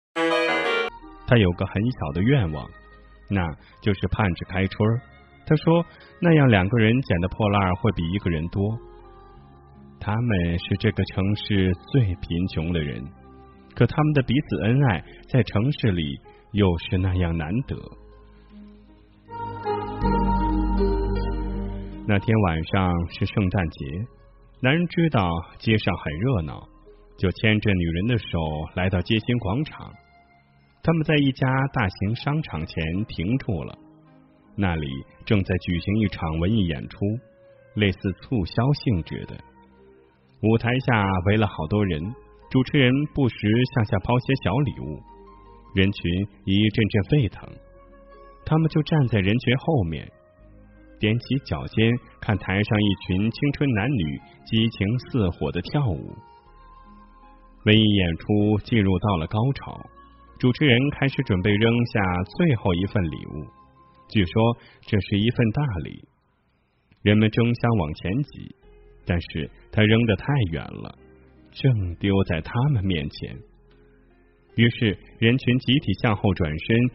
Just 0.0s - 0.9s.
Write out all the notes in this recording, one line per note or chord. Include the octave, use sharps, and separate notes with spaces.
E3
E4 D#5
E2 D#3 D4 C#5 F#5
A3 F#4 G4 A#4